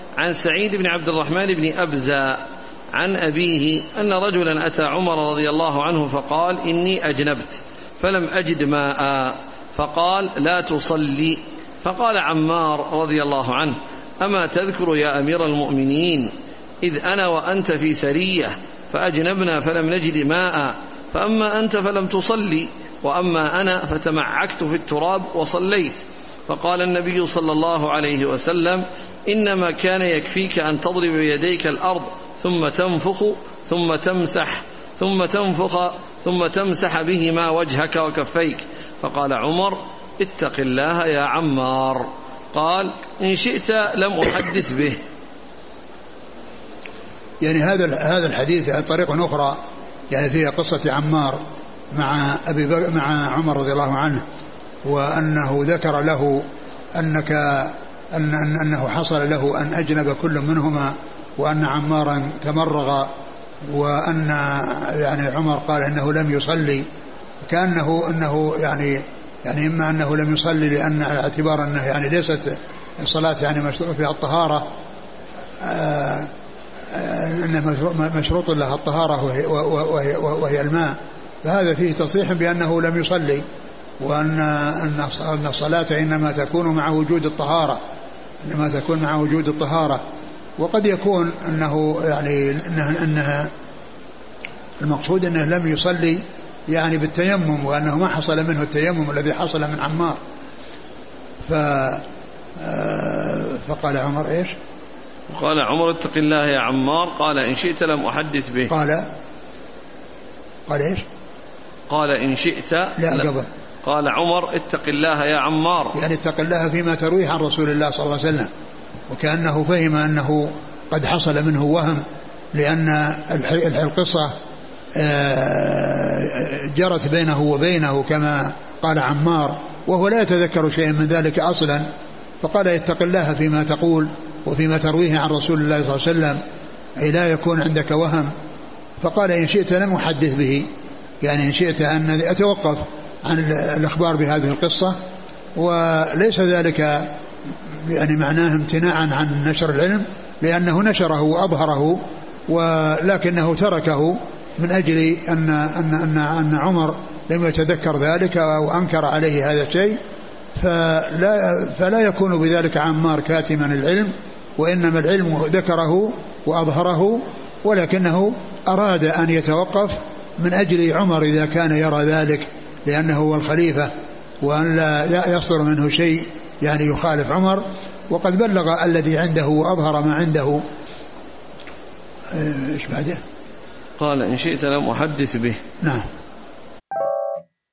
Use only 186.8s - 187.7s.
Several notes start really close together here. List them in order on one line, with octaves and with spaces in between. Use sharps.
G5 E5 C#5 D5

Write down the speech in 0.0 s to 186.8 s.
عن سعيد بن عبد الرحمن بن أبزى عن أبيه أن رجلا أتى عمر رضي الله عنه فقال إني أجنبت فلم أجد ماء. فقال لا تصلي. فقال عمار رضي الله عنه أما تذكر يا أمير المؤمنين إذ أنا وأنت في سرية فأجنبنا فلم نجد ماء فأما أنت فلم تصلي وأما أنا فتمعكت في التراب وصليت. فقال النبي صلى الله عليه وسلم إنما كان يكفيك أن تضرب بيديك الأرض ثم تنفخ ثم تمسح ثم تنفخ ثم تمسح بهما وجهك وكفيك. فقال عمر اتق الله يا عمار. قال إن شئت لم أحدث به. يعني هذا هذا الحديث طريق أخرى يعني فيها قصة عمار مع أبي مع عمر رضي الله عنه وأنه ذكر له أنك أن أنه حصل له أن أجنب كل منهما وأن عمارا تمرغ وأن يعني عمر قال إنه لم يصلي كأنه أنه يعني يعني إما أنه لم يصلي لأن على اعتبار أنه يعني ليست الصلاة يعني مشروع فيها الطهارة آه أنه مشروط لها الطهارة وهي, وهي, وهي الماء. فهذا فيه تصريح بأنه لم يصلي وأن أن الصلاة إنما تكون مع وجود الطهارة إنما تكون مع وجود الطهارة. وقد يكون أنه يعني أنه, أنه المقصود أنه لم يصلي يعني بالتيمم وأنه ما حصل منه التيمم الذي حصل من عمار. ف آه، فقال عمر إيش؟ قال عمر اتق الله يا عمار. قال إن شئت لم أحدث به. قال قال إيش؟ قال إن شئت لا قبل. قال عمر اتق الله يا عمار. يعني اتق الله فيما ترويه عن رسول الله صلى الله عليه وسلم. وكأنه فهم أنه قد حصل منه وهم لأن القصة جرت بينه وبينه كما قال عمار وهو لا يتذكر شيئا من ذلك أصلا. فقال اتق الله فيما تقول وفيما ترويه عن رسول الله صلى الله عليه وسلم أي لا يكون عندك وهم. فقال إن شئت لم أحدث به. يعني إن شئت أن أتوقف عن الإخبار بهذه القصة. وليس ذلك يعني معناه امتناعا عن نشر العلم لأنه نشره وأظهره ولكنه تركه. من أجل أن أن أن, أن عمر لم يتذكر ذلك وأنكر عليه هذا الشيء فلا فلا يكون بذلك عمار كاتما العلم وإنما العلم ذكره وأظهره ولكنه أراد أن يتوقف من أجل عمر إذا كان يرى ذلك لأنه هو الخليفة وأن لا يصدر منه شيء يعني يخالف عمر وقد بلغ الذي عنده وأظهر ما عنده إيش بعده؟ قال إن شئت لم أحدث به. نعم.